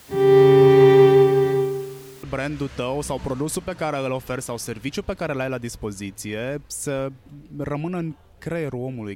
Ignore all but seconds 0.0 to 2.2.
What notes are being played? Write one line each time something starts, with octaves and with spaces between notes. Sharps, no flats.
C#3 G4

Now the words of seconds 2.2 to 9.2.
brandul tău sau produsul pe care îl oferi sau serviciul pe care l-ai la dispoziție să rămână în creierul omului,